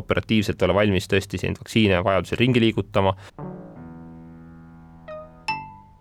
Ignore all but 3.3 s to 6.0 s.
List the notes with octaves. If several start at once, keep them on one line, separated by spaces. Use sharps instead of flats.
A1 D3 F#3
E2
D#5 D#6
G1 A5 B5 C7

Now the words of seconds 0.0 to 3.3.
operatiivselt olla valmis tõesti siin vaktsiine vajadusel ringi liigutama